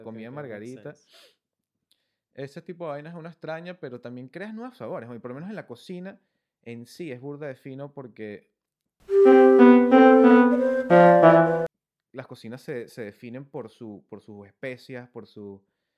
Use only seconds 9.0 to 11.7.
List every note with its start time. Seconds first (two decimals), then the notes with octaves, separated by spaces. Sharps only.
9.10 G4
9.26 C4
9.59 B3
9.91 C4 A4
10.24 B3
10.52 D5
10.58 C5
10.90 F3 D5
11.23 E3
11.46 B4